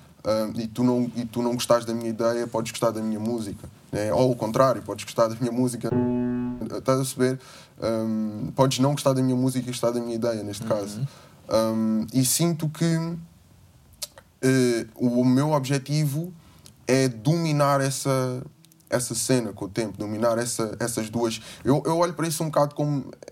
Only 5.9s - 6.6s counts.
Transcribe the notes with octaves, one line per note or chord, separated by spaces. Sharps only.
B2